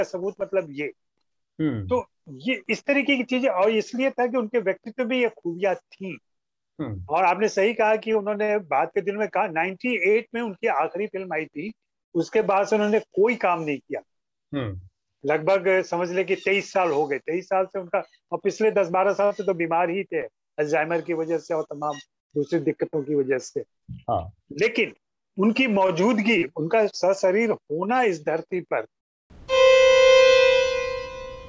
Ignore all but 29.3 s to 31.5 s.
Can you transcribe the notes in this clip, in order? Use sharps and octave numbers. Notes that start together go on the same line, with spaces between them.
B4 C5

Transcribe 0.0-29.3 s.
सबूत मतलब ये हम्म। तो ये इस तरीके की चीज़ें और इसलिए था कि उनके व्यक्तित्व में ये खूबियाँ थी हम्म। और आपने सही कहा कि उन्होंने बाद के दिन में कहा 98 में उनकी आखिरी फ़िल्म आई थी उसके बाद से उन्होंने कोई काम नहीं किया लगभग समझ ले कि तेईस साल हो गए तेईस साल से उनका और पिछले दस बारह साल से तो बीमार ही थे अल्जाइमर की वजह से और तमाम दूसरी दिक्कतों की वजह से हाँ। लेकिन उनकी मौजूदगी उनका सशरीर होना इस धरती पर